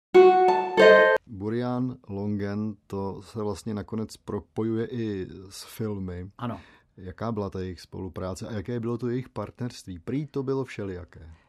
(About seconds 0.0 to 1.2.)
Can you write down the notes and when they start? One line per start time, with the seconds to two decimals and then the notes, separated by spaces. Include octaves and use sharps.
0.14 F#4
0.48 A5
0.77 A4 C5 D#5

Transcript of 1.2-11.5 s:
Burian Longen, to se vlastně nakonec propojuje i s filmy. Ano. Jaká byla ta jejich spolupráce a jaké bylo to jejich partnerství? Prý to bylo všelijaké.